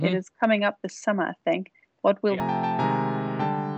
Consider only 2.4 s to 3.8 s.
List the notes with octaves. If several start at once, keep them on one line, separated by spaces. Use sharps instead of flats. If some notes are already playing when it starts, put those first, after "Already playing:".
Already playing: C3 F3 A3 G#5 A#5
G5 A5
G5 A5
C3 D#3 G#3 G#5 A#5
D3 G3 G5 A5